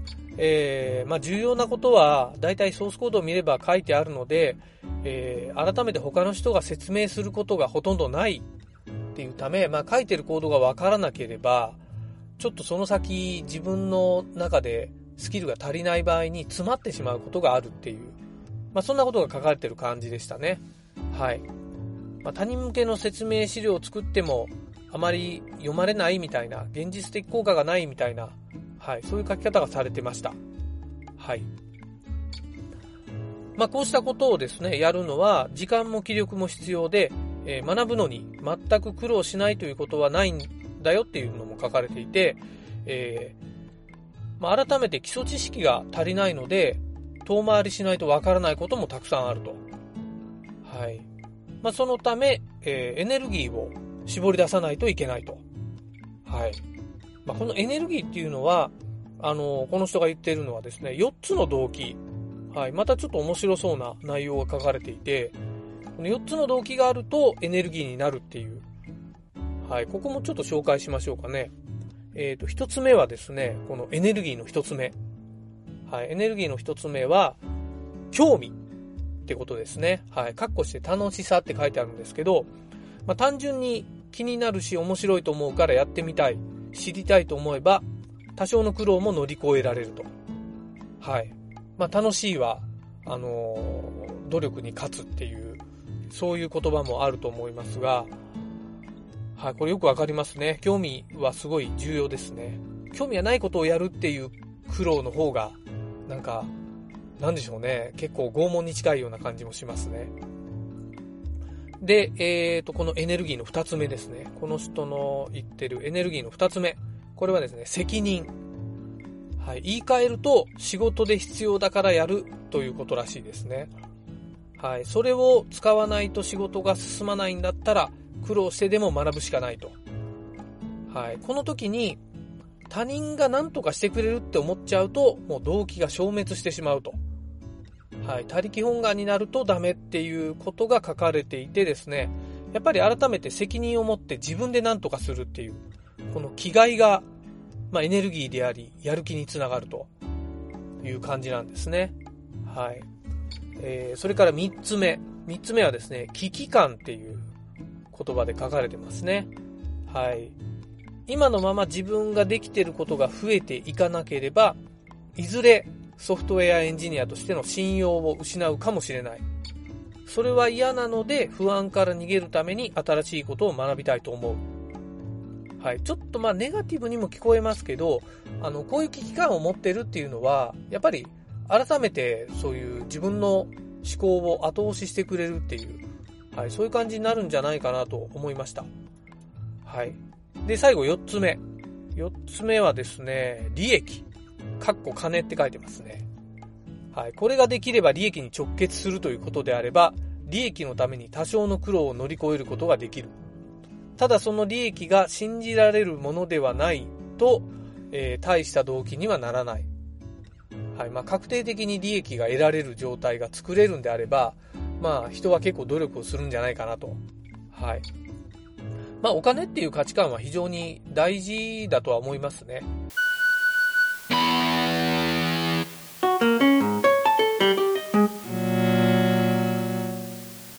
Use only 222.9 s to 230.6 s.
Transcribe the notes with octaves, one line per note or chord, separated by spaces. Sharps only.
F#6
E2 B5
F#4
A#3
C#4
G#2
C#5
A5
A4
G3
G4
D#5
G#3
A#2 F#3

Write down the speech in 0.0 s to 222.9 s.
えー、まあ、重要なことは、大体ソースコードを見れば書いてあるので、えー、改めて他の人が説明することがほとんどないっていうため、まあ、書いてるコードがわからなければ、ちょっとその先自分の中でスキルが足りない場合に詰まってしまうことがあるっていう、まあ、そんなことが書かれてる感じでしたね。はい。まあ、他人向けの説明資料を作っても、あまり読まれないみたいな、現実的効果がないみたいな、はい、そういう書き方がされてました。はい。まあ、こうしたことをですね、やるのは、時間も気力も必要で、えー、学ぶのに全く苦労しないということはないんだよっていうのも書かれていて、えー、まあ、改めて基礎知識が足りないので、遠回りしないとわからないこともたくさんあると。はい。まあ、そのため、えー、エネルギーを絞り出さないといけないと。はい。まあ、このエネルギーっていうのは、あの、この人が言ってるのはですね、4つの動機。はい。またちょっと面白そうな内容が書かれていて、この4つの動機があるとエネルギーになるっていう。はい。ここもちょっと紹介しましょうかね。えっ、ー、と、1つ目はですね、このエネルギーの1つ目。はい。エネルギーの1つ目は、興味ってことですね。はい。カッコして楽しさって書いてあるんですけど、まあ、単純に気になるし面白いと思うからやってみたい、知りたいと思えば、多少の苦労も乗り越えられると。はい。まあ、楽しいは、あのー、努力に勝つっていう、そういう言葉もあると思いますが、はい、これよくわかりますね。興味はすごい重要ですね。興味がないことをやるっていう苦労の方が、なんか、なんでしょうね。結構拷問に近いような感じもしますね。で、えっ、ー、と、このエネルギーの二つ目ですね。この人の言ってるエネルギーの二つ目。これはですね、責任。はい。言い換えると、仕事で必要だからやるということらしいですね。はい。それを使わないと仕事が進まないんだったら、苦労してでも学ぶしかないと。はい。この時に、他人が何とかしてくれるって思っちゃうと、もう動機が消滅してしまうと。はい、他力本願になるとダメっていうことが書かれていてですね、やっぱり改めて責任を持って自分で何とかするっていう、この気概が、まあ、エネルギーであり、やる気につながるという感じなんですね。はい。えー、それから3つ目。3つ目はですね、危機感っていう 言葉で書かれてますね。はい。今のまま自分ができてることが増えていかなければ、いずれソフトウェアエンジニアとしての信用を失うかもしれない。それは嫌なので不安から逃げるために新しいことを学びたいと思う。はい。ちょっとまあネガティブにも聞こえますけど、あの、こういう危機感を持ってるっていうのは、やっぱり改めてそういう自分の思考を後押ししてくれるっていう、はい。そういう感じになるんじゃないかなと思いました。はい。で、最後4つ目。4つ目はですね、利益。かっこ金って書いてますね。はい。これができれば利益に直結するということであれば、利益のために多少の苦労を乗り越えることができる。ただその利益が信じられるものではないと、えー、大した動機にはならない。はい。まあ、確定的に利益が得られる状態が作れるんであれば、まあ、人は結構努力をするんじゃないかなと。はい。まあ、お金っていう価値観は非常に大事だとは思いますね。